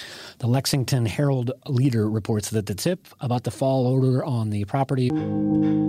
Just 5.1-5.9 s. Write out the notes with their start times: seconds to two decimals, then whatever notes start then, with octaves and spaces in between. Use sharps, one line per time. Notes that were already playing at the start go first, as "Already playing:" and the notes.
Already playing: D#3 G5
5.19 G#2
5.35 G#2
5.50 D#3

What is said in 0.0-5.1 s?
The Lexington Herald Leader reports that the tip about the fall odor on the property